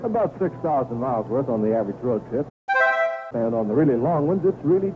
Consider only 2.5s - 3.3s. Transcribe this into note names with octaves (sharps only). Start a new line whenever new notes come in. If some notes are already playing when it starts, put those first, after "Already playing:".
G5
C5
E5
G5
E5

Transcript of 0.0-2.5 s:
About 6,000 miles worth on the average road trip,